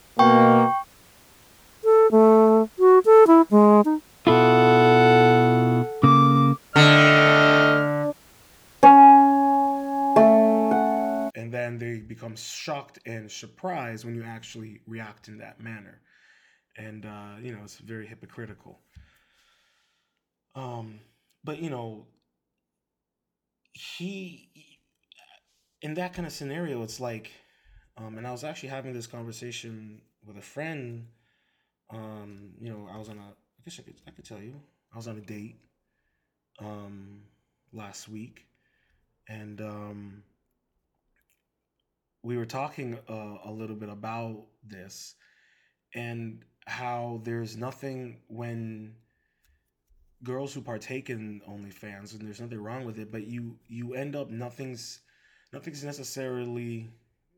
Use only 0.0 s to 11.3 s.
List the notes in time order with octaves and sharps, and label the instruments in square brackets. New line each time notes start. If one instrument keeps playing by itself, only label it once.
[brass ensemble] B2 A#3 [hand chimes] G5 C#6
[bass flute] A4
A3
F#4
A4
E4
G#3
D#4
[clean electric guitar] B2 E4 F4 [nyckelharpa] A4 F#5
[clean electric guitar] C#3 A#3 [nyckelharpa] D6
[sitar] D3 [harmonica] A3 D#5 F6
[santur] C#4
A3
F#5